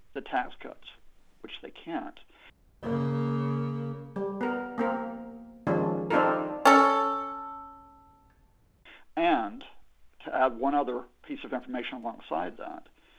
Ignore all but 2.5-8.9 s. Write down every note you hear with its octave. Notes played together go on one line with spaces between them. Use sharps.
C#3 A#3
G3
B3 A#4
A#3 C4 A#4
D#3 F3 G#3 C#4 D4
C4 D4 D#4 F4 A4 A#4
C#4 A4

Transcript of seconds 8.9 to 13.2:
And to add one other piece of information alongside that,